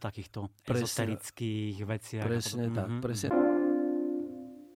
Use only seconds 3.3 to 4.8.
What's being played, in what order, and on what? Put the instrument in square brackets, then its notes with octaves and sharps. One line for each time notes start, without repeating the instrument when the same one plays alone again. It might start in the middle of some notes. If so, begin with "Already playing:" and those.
[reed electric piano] C4 D4 F4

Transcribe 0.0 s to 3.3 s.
takýchto presne, ezoterických veciach. Presne tak, mm-hmm, presne